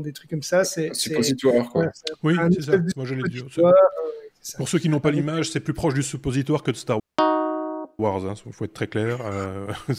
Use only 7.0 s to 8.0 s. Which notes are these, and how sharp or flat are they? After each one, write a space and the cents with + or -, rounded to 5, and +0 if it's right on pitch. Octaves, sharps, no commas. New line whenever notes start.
D#4 +5 F#4 +0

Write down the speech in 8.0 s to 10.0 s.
Wars. Il hein. faut être très clair. Euh,